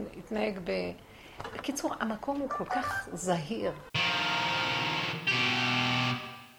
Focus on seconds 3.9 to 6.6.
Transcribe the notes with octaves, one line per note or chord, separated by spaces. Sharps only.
D#3 F3
B2 G4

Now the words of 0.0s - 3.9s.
התנהג ב... בקיצור, המקום הוא כל כך זהיר,